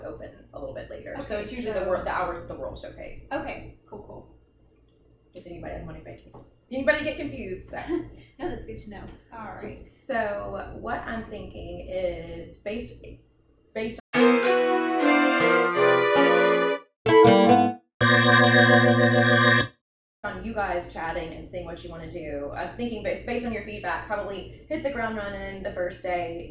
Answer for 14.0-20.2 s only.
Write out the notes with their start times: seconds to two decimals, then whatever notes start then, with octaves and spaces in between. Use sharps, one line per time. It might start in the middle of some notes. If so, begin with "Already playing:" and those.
14.14 E3 B3 A#4 C5
14.43 B3 E4 F#4 B4
15.00 D4 C5 D5 F5
15.40 F3 A#4
15.76 C3 G#4 B4 D5
16.16 F3 A#3 C#4
17.06 E4 A4
17.24 G3 A#3
17.45 G#2 B3
18.01 A#2 B3 C5 D5 G#6 A#6